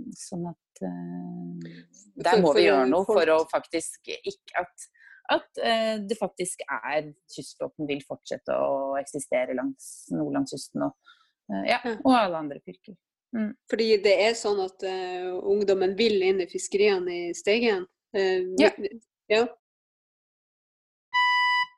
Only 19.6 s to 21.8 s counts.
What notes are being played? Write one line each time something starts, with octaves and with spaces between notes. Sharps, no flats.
B5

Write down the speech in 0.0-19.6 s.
sånn at eh, Der må vi gjøre noe for å faktisk ikke at, at det faktisk er Kystflåten vil fortsette å eksistere langs nordlandskysten og, ja, og alle andre fylker. Mm. Fordi det er sånn at ungdommen vil inn i fiskeriene i Steigen? ja. Ja,